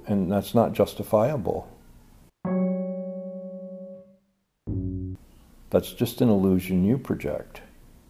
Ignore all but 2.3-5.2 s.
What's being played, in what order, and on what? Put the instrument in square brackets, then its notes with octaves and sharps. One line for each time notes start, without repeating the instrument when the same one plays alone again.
[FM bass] F#3 [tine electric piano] G3 C#5
[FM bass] G#1 [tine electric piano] F#2